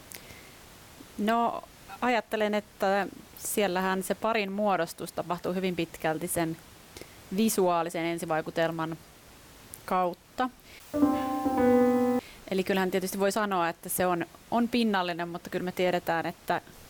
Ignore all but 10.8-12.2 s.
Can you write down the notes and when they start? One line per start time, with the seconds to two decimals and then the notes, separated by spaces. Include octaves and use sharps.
10.94 D4
11.02 C4
11.45 C4
11.57 B3